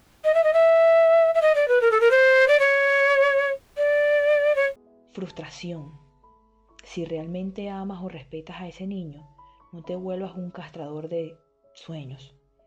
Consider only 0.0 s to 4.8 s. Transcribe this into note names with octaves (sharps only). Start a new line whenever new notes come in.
D#5
E5
D#5
E5
E5
D#5
D5
B4
A#4
A4
A#4
C5
D5
C#5
D5
C#5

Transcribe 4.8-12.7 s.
frustración. Si realmente amas o respetas a ese niño, no te vuelvas un castrador de sueños.